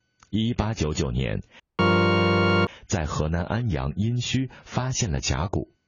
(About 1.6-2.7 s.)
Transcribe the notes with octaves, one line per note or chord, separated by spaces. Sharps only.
G2 F3 A#4 C#6 F6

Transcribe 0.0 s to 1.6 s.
一八九九年，